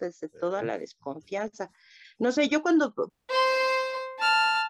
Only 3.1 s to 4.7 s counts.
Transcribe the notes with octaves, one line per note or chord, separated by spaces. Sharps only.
C5 C6
A5 F6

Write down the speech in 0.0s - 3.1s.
Desde toda la desconfianza. No sé, yo cuando,